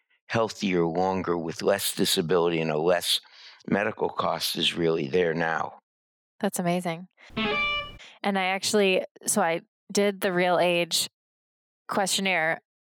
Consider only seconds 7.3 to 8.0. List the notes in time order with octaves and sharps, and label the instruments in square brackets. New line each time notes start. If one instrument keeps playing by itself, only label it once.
[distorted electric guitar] A3
G#4
D5